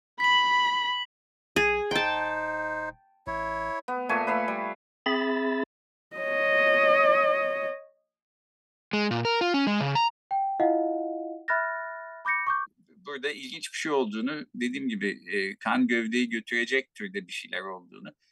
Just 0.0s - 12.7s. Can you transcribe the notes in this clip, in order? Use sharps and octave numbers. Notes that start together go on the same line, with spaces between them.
B5 B6 F#7
B1 G#4
D#1 D#4 C5 G5 A5
A1 E4 C#5
B3
A#2 A3 G#5 C#6
B4 E5 F5 B5
G3
C4 G#4 E5 B5 A6
C#5 D#5
G#3
A#2
A#4
F4
C#4
G#3
C#3
A#5
G5
E4 F4 D#5 F5 F#5
E5 B5 F6 F#6 A6 A#6
B5 D6 G6 A#6 C#7
C#6 D6 G6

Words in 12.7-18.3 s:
burada ilginç bir şey olduğunu, dediğim gibi e, kan gövdeyi götürecek türde bir şeyler olduğunu,